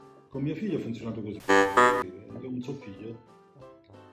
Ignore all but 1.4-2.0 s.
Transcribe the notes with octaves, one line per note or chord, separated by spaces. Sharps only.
G2
B2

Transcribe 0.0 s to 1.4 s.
Con mio figlio ha funzionato così.